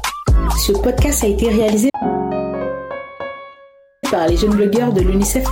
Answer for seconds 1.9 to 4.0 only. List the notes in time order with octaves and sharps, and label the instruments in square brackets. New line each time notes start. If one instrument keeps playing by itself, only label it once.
[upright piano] G#5
C#2 C#3 F#3 F#5
D#5
C#5
C5
C#5
C#5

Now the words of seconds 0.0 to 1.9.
Ce podcast a été réalisé